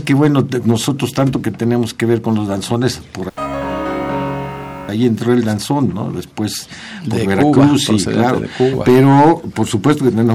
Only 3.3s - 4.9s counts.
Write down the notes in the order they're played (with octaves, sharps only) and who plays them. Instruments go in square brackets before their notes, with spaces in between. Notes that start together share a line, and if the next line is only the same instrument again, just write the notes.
[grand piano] C#2 D#5
C#5
C#3 F#3
D#4
C#2 F#4
C#3 F#3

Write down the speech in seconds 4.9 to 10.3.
ahí entró el danzón, ¿no? Después de Veracruz, claro. Pero por supuesto que tenemos